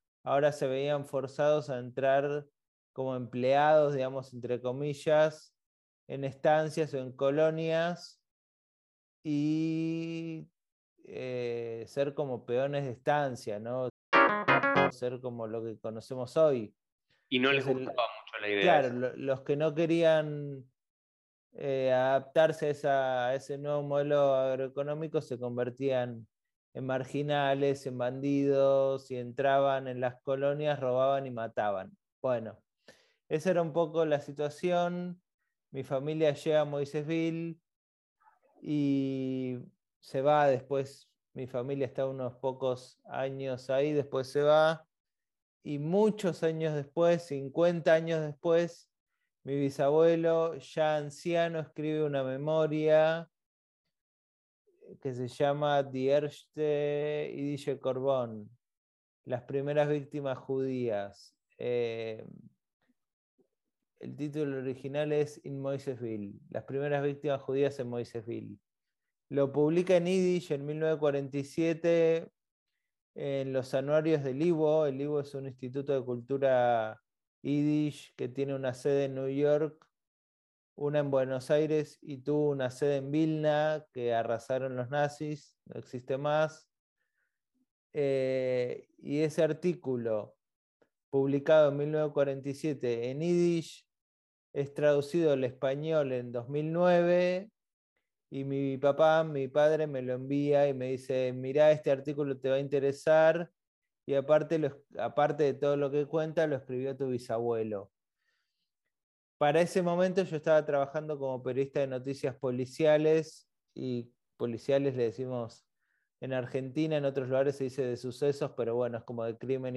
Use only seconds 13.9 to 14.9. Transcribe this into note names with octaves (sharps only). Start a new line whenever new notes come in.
C#4 D4 E4 G4 A#4 C#5
G#3
C#3 C4 D#4 F4 G#4 B4
C#4
F#2 C#3 G#4 G#5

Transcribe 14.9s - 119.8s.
Ser como lo que conocemos hoy. Y no les gustaba mucho la idea. Claro, los que no querían eh, adaptarse a, ese nuevo modelo agroeconómico se convertían en marginales, en bandidos, y entraban en las colonias, robaban y mataban. Bueno, esa era un poco la situación. Mi familia llega a Moisésville y se va después. Mi familia está unos pocos años ahí, después se va. y muchos años después, 50 años después, mi bisabuelo, ya anciano, escribe una memoria que se llama Die erste Idische Corbón, las primeras víctimas judías. Eh, el título original es In Moisesville, las primeras víctimas judías en Moisesville. Lo publica en Yiddish en 1947 en los anuarios del IWO. El IWO es un instituto de cultura Yiddish que tiene una sede en New York, una en Buenos Aires y tuvo una sede en Vilna que arrasaron los nazis, no existe más. Eh, y ese artículo, publicado en 1947 en Yiddish, es traducido al español en 2009 y mi papá, mi padre me lo envía y me dice, mira, este artículo te va a interesar y aparte, aparte de todo lo que cuenta, lo escribió tu bisabuelo. Para ese momento yo estaba trabajando como periodista de noticias policiales y policiales le decimos en Argentina, en otros lugares se dice de sucesos, pero bueno, es como de crimen